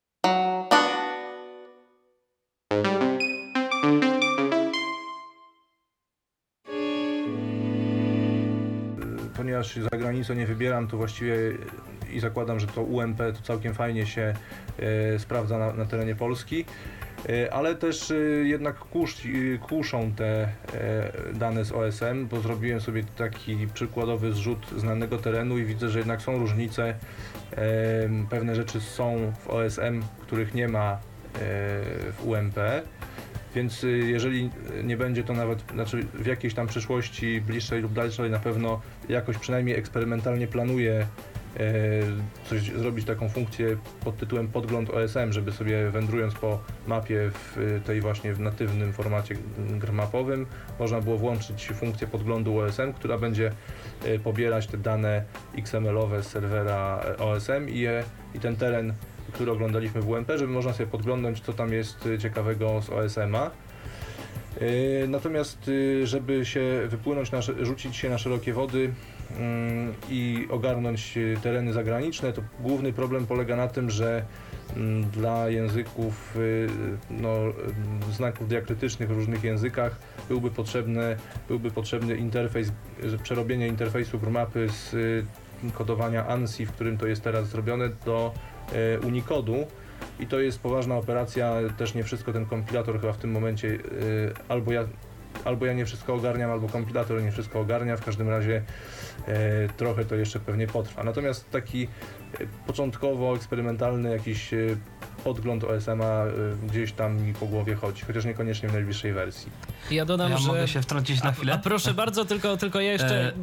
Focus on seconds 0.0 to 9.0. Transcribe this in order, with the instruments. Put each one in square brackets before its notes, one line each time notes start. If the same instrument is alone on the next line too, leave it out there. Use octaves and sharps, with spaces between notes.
[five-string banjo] F#3
B3 D4 F#4
[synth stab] G#2
G3
C3
D#7
C4
D6
D3
C4
D6
C#3
E4
C6
[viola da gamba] D4 G#4 C#5
A2 B3 D4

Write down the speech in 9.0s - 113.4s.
ponieważ za granicą nie wybieram, to właściwie i zakładam, że to UMP to całkiem fajnie się sprawdza na, na terenie Polski. E, ale też e, jednak kusz, e, kuszą te dane z OSM, bo zrobiłem sobie taki przykładowy zrzut znanego terenu i widzę, że jednak są różnice. Pewne rzeczy są w OSM, których nie ma w UMP. Więc jeżeli nie będzie to nawet, znaczy w jakiejś tam przyszłości bliższej lub dalszej na pewno jakoś przynajmniej eksperymentalnie planuję coś zrobić taką funkcję pod tytułem podgląd OSM, żeby sobie wędrując po mapie w tej właśnie w natywnym formacie grmapowym można było włączyć funkcję podglądu OSM, która będzie e, pobierać te dane XML-owe z serwera e, OSM i, je, i ten teren, który oglądaliśmy w UMP, żeby można sobie podglądać co tam jest ciekawego z OSM-a. Natomiast, żeby się wypłynąć, na, rzucić się na szerokie wody, Mm, i ogarnąć e, tereny zagraniczne, to główny problem polega na tym, że mm, dla języków, e, no, znaków diakrytycznych w różnych językach byłby potrzebny, byłby potrzebny interfejs, przerobienie interfejsu mapy z e, kodowania ANSI, w którym to jest teraz zrobione, do Unikodu. I to jest poważna operacja, też nie wszystko ten kompilator chyba w tym momencie, albo ja albo ja nie wszystko ogarniam, albo kompilator nie wszystko ogarnia. W każdym razie e, trochę to jeszcze pewnie potrwa. Natomiast taki e, początkowo eksperymentalny jakiś e, podgląd OSM-a y, gdzieś tam mi po głowie chodzi, chociaż niekoniecznie w najbliższej wersji. Ja dodam, ja że... mogę się wtrącić na chwilę? A, a proszę bardzo, tylko, tylko, ja jeszcze, e...